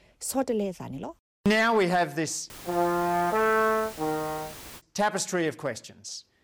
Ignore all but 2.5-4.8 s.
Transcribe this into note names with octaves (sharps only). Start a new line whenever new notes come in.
F3
A3
D#3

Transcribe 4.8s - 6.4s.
tapestry of questions.